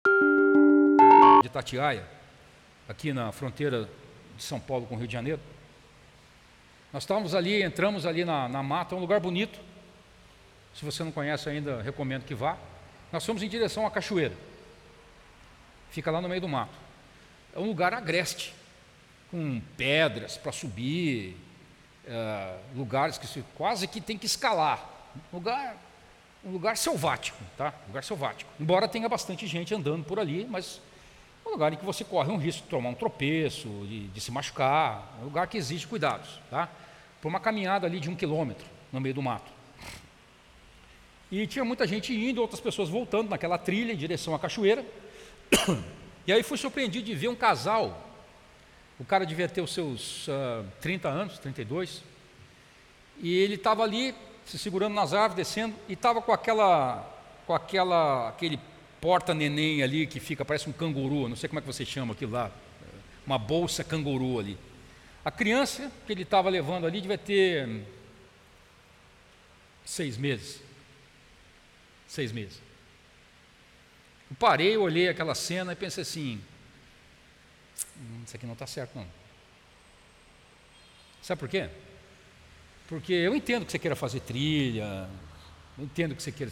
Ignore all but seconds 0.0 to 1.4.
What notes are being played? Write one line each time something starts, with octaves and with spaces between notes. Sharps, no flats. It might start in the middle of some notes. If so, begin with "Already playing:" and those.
G4 F6
D4
G4
D4
G4
D4
G4 A5
A#5
D4 C#6